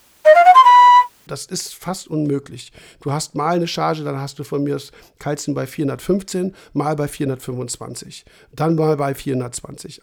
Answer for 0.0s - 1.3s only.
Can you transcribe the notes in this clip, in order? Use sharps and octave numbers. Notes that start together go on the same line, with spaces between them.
D#5
F5
F#5
C6
B5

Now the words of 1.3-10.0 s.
Das ist fast unmöglich. Du hast mal eine Charge, dann hast du von mir das Kalzium bei 415, mal bei 425, dann mal bei 420.